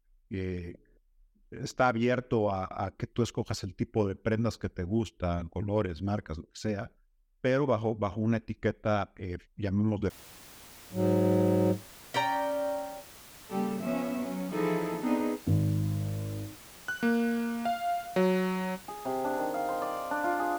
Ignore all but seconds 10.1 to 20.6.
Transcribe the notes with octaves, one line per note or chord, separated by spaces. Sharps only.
G#2 F#3
C#4 D5 G5 A#5
C#3 G3 A#3 G4 A4
F3 B3 C#4 E5
F#3 C#4
E3 F3 D#4 E4 G#4 A4
B3 C4 D4 D#4 G#4
G#1
F#6
A#3
F5
F#3
G#4
C3
D4
D#3
F5
C5
D5
D4
F4
G#4